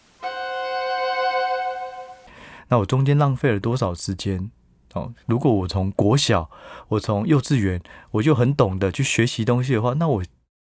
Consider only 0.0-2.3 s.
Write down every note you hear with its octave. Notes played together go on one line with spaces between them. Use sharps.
C5 F#5